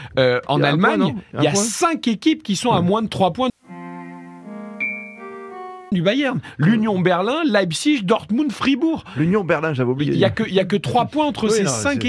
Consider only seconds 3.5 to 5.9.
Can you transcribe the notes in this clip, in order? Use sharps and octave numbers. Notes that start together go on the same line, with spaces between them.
F3 C4
G#3 A#3
C#7 D7
A#3 G4
F#4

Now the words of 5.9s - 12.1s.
du Bayern. L'Union Berlin, Leipzig, Dortmund, Fribourg. L'Union Berlin, j'avais oublié. Il y a que y a que 3 points entre Oui, ces non, 5 c'est-